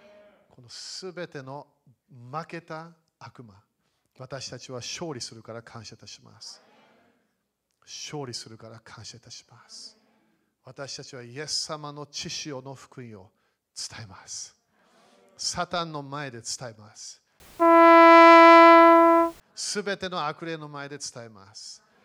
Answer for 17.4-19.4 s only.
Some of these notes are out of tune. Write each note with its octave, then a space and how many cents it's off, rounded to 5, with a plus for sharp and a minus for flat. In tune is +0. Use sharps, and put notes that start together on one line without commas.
E4 +20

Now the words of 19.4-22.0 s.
すべての悪霊の前で伝えます。